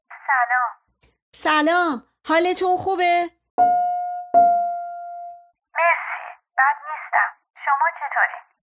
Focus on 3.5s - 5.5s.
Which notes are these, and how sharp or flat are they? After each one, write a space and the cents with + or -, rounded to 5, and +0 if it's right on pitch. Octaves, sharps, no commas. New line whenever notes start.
F5 +35
F5 -5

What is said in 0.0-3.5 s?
سلام سلام حالتون خوبه؟